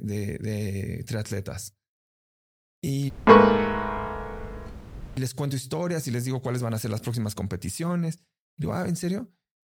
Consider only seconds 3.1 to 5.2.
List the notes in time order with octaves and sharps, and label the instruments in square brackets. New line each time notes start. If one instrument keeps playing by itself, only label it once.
[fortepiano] G#2 A3 A#3 B4 C#6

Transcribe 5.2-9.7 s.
les cuento historias y les digo cuáles van a ser las próximas competiciones. Y digo, ah, ¿en serio?